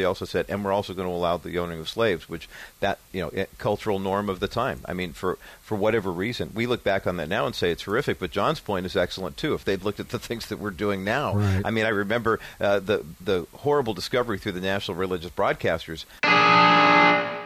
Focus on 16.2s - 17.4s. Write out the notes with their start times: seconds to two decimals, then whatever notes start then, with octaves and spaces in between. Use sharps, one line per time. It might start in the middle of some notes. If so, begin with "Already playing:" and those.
16.24 D4 G#4